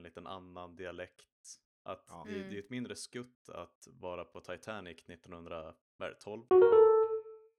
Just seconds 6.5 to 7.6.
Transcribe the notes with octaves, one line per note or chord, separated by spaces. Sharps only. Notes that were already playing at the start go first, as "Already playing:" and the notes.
F#4
A#4
A4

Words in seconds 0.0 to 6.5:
liten annan dialekt. Att Ja. det, Mm. det är ett mindre skutt att vara på Titanic 1912